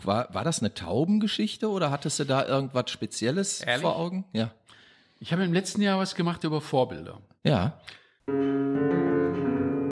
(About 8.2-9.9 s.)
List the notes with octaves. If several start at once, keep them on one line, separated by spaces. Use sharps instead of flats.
C#3
D3
F3
D3
C#3
B2
B2
D3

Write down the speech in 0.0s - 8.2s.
War, war das eine Taubengeschichte oder hattest du da irgendwas Spezielles Ehrlich? vor Augen? Ja. Ich habe im letzten Jahr was gemacht über Vorbilder. Ja,